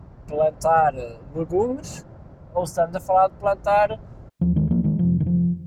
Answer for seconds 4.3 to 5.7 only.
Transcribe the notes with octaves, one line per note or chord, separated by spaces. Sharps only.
D#2 F3
D#3 G#3
F3 A#3
D#3 G#3
F2 C3 F3
D#3
F3